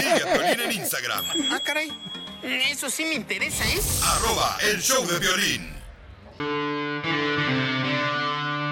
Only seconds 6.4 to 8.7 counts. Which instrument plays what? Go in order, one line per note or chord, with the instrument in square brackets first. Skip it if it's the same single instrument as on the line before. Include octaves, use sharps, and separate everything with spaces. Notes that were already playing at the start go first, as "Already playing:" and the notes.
Already playing: [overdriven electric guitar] D3
E3
D3
D3
C3
D3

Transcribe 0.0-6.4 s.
Sigue a en Instagram, Ah, caray. Eso sí me interesa, ¿eh? arroba el show de violín.